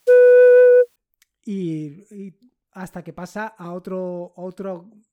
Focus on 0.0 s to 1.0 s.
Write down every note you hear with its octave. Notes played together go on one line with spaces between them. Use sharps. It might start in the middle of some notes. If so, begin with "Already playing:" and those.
B4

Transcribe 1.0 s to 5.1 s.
y, hasta que pasa a otro, otro